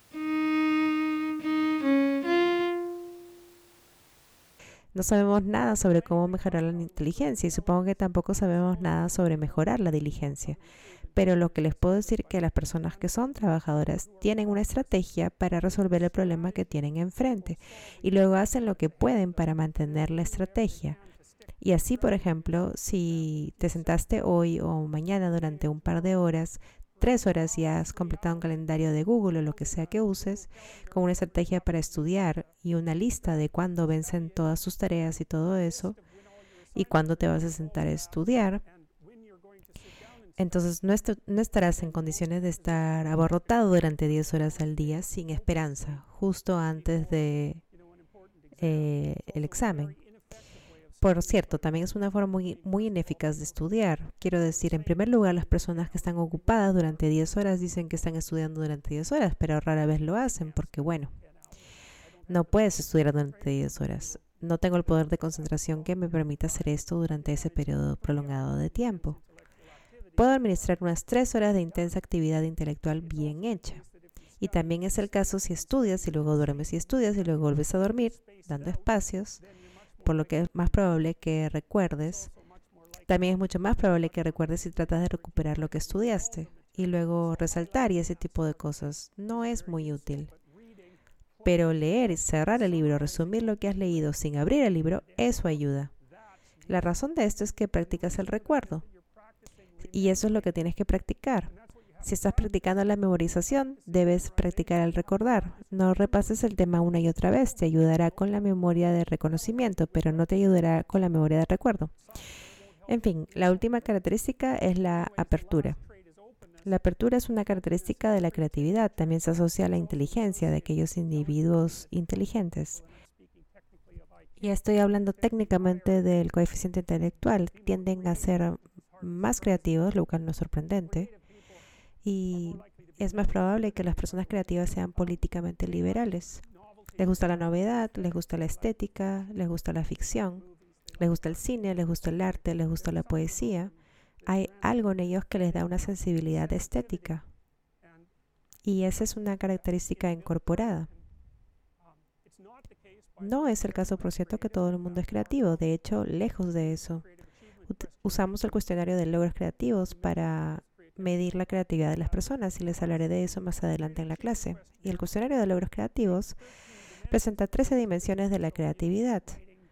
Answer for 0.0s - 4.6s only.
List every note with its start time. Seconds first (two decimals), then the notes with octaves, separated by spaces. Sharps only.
0.16 D#4
1.41 D#4
1.83 C#4
2.25 F4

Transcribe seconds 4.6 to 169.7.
No sabemos nada sobre cómo mejorar la inteligencia y supongo que tampoco sabemos nada sobre mejorar la diligencia. Pero lo que les puedo decir es que las personas que son trabajadoras tienen una estrategia para resolver el problema que tienen enfrente y luego hacen lo que pueden para mantener la estrategia. Y así, por ejemplo, si te sentaste hoy o mañana durante un par de horas, tres horas y has completado un calendario de Google o lo que sea que uses, con una estrategia para estudiar y una lista de cuándo vencen todas sus tareas y todo eso, y cuándo te vas a sentar a estudiar, entonces no, no estarás en condiciones de estar abarrotado durante 10 horas al día sin esperanza, justo antes de eh, el examen. Por cierto, también es una forma muy, muy ineficaz de estudiar. Quiero decir, en primer lugar, las personas que están ocupadas durante 10 horas dicen que están estudiando durante 10 horas, pero rara vez lo hacen porque, bueno, no puedes estudiar durante 10 horas. No tengo el poder de concentración que me permita hacer esto durante ese periodo prolongado de tiempo. Puedo administrar unas 3 horas de intensa actividad intelectual bien hecha. Y también es el caso si estudias y luego duermes y estudias y luego vuelves a dormir, dando espacios por lo que es más probable que recuerdes. También es mucho más probable que recuerdes si tratas de recuperar lo que estudiaste. Y luego resaltar y ese tipo de cosas no es muy útil. Pero leer, cerrar el libro, resumir lo que has leído sin abrir el libro, eso ayuda. La razón de esto es que practicas el recuerdo. Y eso es lo que tienes que practicar. Si estás practicando la memorización, debes practicar el recordar. No repases el tema una y otra vez, te ayudará con la memoria de reconocimiento, pero no te ayudará con la memoria de recuerdo. En fin, la última característica es la apertura. La apertura es una característica de la creatividad, también se asocia a la inteligencia de aquellos individuos inteligentes. Y estoy hablando técnicamente del coeficiente intelectual, tienden a ser más creativos, lo cual no es sorprendente y es más probable que las personas creativas sean políticamente liberales. Les gusta la novedad, les gusta la estética, les gusta la ficción, les gusta el cine, les gusta el arte, les gusta la poesía. Hay algo en ellos que les da una sensibilidad estética. Y esa es una característica incorporada. No es el caso, por cierto, que todo el mundo es creativo. De hecho, lejos de eso. Usamos el cuestionario de logros creativos para medir la creatividad de las personas y les hablaré de eso más adelante en la clase. Y el cuestionario de logros creativos presenta 13 dimensiones de la creatividad.